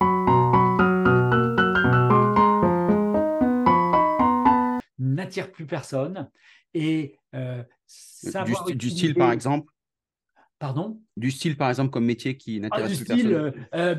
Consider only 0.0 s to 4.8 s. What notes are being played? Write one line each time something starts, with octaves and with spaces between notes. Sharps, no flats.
F#3 B5 C#6
B2 A#5 C6
F#3 B5 C#6
F#3 D#6 F6
B2 D#6 F6
A#3 E6 F#6
F#3 E6 F#6
F6 G6
B2
E6 F#6
G#3 C6 D6
G#3 A#5 C6
F3
G#3
D#4
B3
F3 B5 C#6
D#4 B5 C#6
B3 A#5 C6
B3 A5 B5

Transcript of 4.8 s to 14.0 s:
n'attirent plus personne. Et savoir du, style, par exemple? Pardon? Du style, par exemple, comme métier qui n'intéresse ah, plus style, personne.